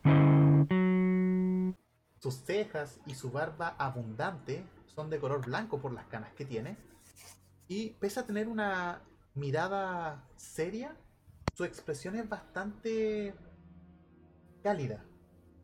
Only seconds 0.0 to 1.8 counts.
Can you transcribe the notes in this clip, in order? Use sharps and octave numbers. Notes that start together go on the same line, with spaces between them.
D3 C#4 D4 E4 C5 D#5
F#3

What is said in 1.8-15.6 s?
Sus cejas y su barba abundante son de color blanco por las canas que tiene. Y pese a tener una mirada seria, su expresión es bastante cálida.